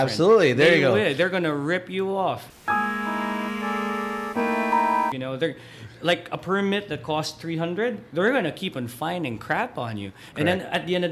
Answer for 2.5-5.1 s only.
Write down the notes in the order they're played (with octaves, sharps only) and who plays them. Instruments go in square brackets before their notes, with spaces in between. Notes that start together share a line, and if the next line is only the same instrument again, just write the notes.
[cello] G#3 A#3 [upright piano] G#5 D#6 [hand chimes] E6 G#6
[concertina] D#4 E4
G#4 A4 D5
[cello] A3 [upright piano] A#3 [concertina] D#4 E4 G5
[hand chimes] A#5 B5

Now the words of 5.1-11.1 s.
You know, they're like a permit that costs three hundred. They're going to keep on finding crap on you, and then at the end of